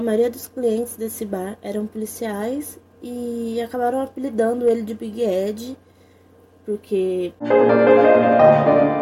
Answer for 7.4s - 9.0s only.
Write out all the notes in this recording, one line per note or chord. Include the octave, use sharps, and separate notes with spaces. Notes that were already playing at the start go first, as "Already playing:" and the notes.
Already playing: A#2 D4
G#4 C5
A#2
A#4 D5
D4 G#4 C5
F5
C5 D#5
A#2
D5 F5
D2 D#5 G5
D3 D5 F5